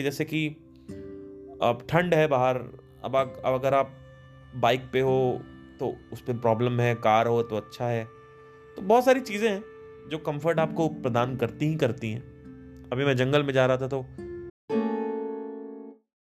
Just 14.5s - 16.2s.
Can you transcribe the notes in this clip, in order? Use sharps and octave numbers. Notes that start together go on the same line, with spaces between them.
A3 A#3 C#4 F#4 G#4 A4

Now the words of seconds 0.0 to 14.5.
जैसे कि अब ठंड है बाहर, अब अब अगर आप बाइक पे हो तो उस पर प्रॉब्लम है, कार हो तो अच्छा है। तो बहुत सारी चीज़ें हैं, जो कंफर्ट आपको प्रदान करती ही करती हैं। अभी मैं जंगल में जा रहा था तो